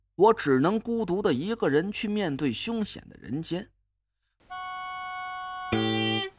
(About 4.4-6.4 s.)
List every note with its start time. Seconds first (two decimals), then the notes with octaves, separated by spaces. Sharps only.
4.51 F#5 C#6
5.73 A2 G4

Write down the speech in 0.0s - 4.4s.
我只能孤独的一个人去面对凶险的人间，